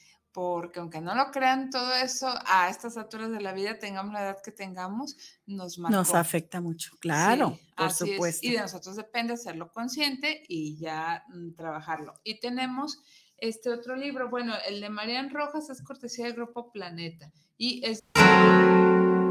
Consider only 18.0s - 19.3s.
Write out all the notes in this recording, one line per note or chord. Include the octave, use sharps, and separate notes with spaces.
F#3 A3 C4 A#4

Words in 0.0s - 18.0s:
porque aunque no lo crean, todo eso a estas alturas de la vida, tengamos la edad que tengamos, nos marcó. Nos afecta mucho, claro, por supuesto. Y de nosotros depende hacerlo consciente y ya mm, trabajarlo. Y tenemos este otro libro, bueno, el de Marian Rojas es cortesía del Grupo Planeta y es